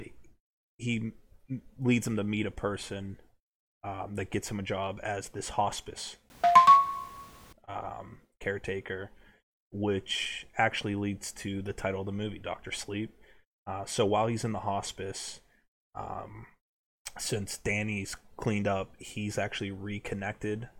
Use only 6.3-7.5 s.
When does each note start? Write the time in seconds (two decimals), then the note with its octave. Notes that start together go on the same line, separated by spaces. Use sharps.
6.44 F5
6.55 C6
6.67 C#6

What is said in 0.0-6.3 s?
he he leads him to meet a person um, that gets him a job as this hospice